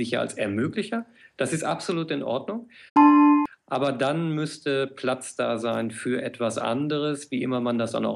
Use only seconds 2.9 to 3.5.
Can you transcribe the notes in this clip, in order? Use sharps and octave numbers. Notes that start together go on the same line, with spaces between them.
D4 A5 C6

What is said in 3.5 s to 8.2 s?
Aber dann müsste Platz da sein für etwas anderes, wie immer man das dann auch